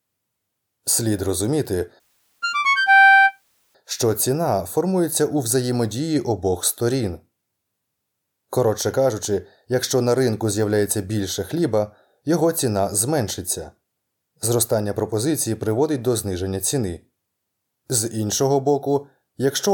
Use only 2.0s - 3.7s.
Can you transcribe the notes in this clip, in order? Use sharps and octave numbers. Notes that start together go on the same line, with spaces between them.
F6
D6
C#6
G6
G5